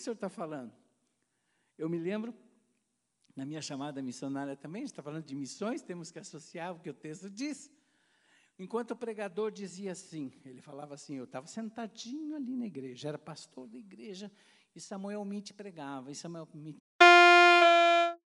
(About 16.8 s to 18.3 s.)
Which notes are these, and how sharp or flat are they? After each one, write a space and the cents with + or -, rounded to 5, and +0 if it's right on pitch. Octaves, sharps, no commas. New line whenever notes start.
F4 +5
F4 -40